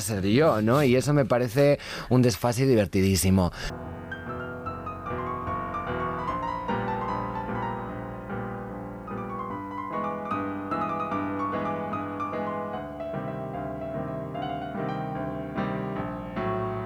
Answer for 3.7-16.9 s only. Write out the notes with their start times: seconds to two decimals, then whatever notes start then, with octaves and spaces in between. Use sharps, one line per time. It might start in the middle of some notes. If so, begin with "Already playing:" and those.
Already playing: F#1 E2 B2
3.85 F#1
4.12 G6
4.26 E2 B2 E6
4.40 F6
4.66 F#1 E6
4.86 D#6
5.06 E2 B2 D6
5.18 C6
5.26 C#6
5.46 F#1 C#6
5.74 D6
5.87 E2 B2
6.00 C#6
6.19 B5
6.28 A#1 C6
6.43 A#5
6.47 B5
6.68 A#2 G3 B3 A#5
6.88 A5
7.01 C6
7.08 A#1 B5
7.35 A5
7.48 A#2 G3 B3
7.55 B5
7.62 A#5
7.88 A#1
8.29 A#2 G3 B3
8.69 A#1
9.07 A#2 G3 B3 D#6
9.18 D6
9.29 C#6
9.39 C6
9.50 G2 B5
9.71 B5
9.78 C6
9.91 E3 G#3 B3 C#6
10.04 D6
10.25 D6
10.31 G2 D#6
10.71 E3 G#3 B3 E6
10.81 D#6
10.89 D6
11.00 D#6
11.11 G2 D6
11.39 C#6
11.52 E3 G#3 B3
11.65 D6
11.92 G2 D#6
12.20 D6
12.32 E3 G#3 B3
12.47 C6
12.73 D2 F#5
13.00 E5
13.13 C3 D#3 G3
13.28 E5
13.53 D2 F5
13.81 E5
13.94 C3 D#3 G3
14.08 E5
14.34 D2 F5
14.42 F#5
14.49 F5
14.62 F#5
14.74 C3 D#3 G3
14.89 G5
15.15 D2
15.56 C3 D#3 G3
15.96 A#1
16.36 A2 F#3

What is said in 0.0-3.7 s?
ser yo, ¿no? Y eso me parece un desfase divertidísimo.